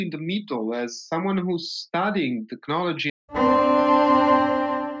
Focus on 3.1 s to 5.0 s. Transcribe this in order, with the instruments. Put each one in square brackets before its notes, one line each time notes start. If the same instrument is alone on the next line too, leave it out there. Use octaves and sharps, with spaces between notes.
[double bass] C4 D4